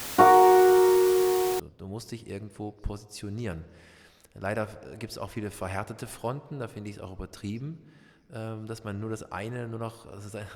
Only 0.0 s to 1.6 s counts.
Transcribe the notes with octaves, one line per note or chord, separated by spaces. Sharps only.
F#4 A#4 D6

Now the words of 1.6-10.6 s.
du musst dich irgendwo positionieren. Leider gibt es auch viele verhärtete Fronten, da finde ich es auch übertrieben, dass man nur das eine, nur noch also